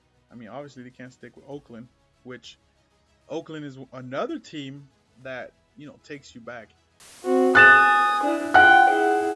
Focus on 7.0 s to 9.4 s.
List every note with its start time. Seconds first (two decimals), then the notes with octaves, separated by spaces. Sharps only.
7.23 C4 F#4
7.55 G#5 D#6 F#6 A6 E7
8.23 D4 E4
8.54 F4 F#5 G5 F#6
8.89 E4 G#4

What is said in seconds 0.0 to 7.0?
I mean, obviously they can't stick with Oakland, which Oakland is another team that you know takes you back,